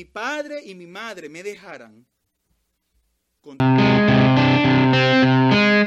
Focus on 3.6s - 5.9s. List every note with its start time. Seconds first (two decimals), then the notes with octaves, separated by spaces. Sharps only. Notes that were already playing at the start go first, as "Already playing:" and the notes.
Already playing: C3
3.78 G#3
4.08 C3
4.37 D4
4.64 C3
4.93 C4
5.22 C3
5.51 G#3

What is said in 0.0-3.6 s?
padre y mi madre me dejaran, con